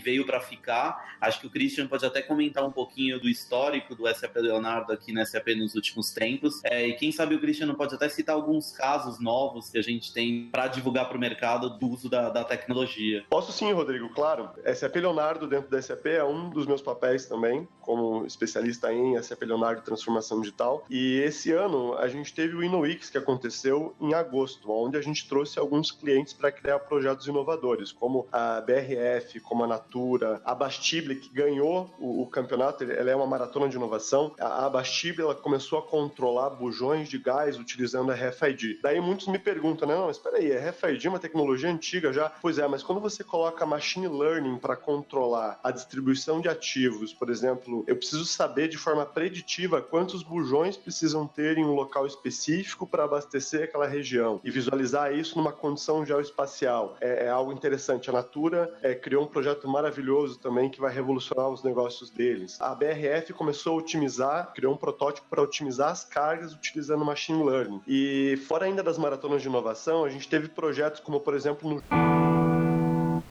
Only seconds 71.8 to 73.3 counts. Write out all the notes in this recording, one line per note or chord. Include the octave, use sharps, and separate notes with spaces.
D3 E3 F3 B3 D4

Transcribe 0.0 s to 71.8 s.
veio para ficar. Acho que o Christian pode até comentar comentar um pouquinho do histórico do SAP Leonardo aqui na SAP nos últimos tempos. É, e quem sabe o Cristiano pode até citar alguns casos novos que a gente tem para divulgar para o mercado do uso da, da, tecnologia. Posso sim, Rodrigo, claro. SAP Leonardo dentro da SAP é um dos meus papéis também, como especialista em SAP Leonardo Transformação Digital. E esse ano a gente teve o InnoX que aconteceu em agosto, onde a gente trouxe alguns clientes para criar projetos inovadores, como a BRF, como a Natura, a Bastible, que ganhou o, o campeonato, ela é uma maratona de inovação. A, a ela começou a controlar bujões de gás utilizando a RFID. Daí muitos me perguntam, né, não, espera aí, a RFID é uma tecnologia antiga já? Pois é, mas quando você coloca machine learning para controlar a distribuição de ativos, por exemplo, eu preciso saber de forma preditiva quantos bujões precisam ter em um local específico para abastecer aquela região e visualizar isso numa condição geoespacial. É, é algo interessante. A Natura é, criou um projeto maravilhoso também que vai revolucionar os negócios deles. A BRF começou a otimizar, criou um protótipo para otimizar as cargas utilizando machine learning. E fora ainda das maratonas de inovação, a gente teve projetos como, por exemplo, no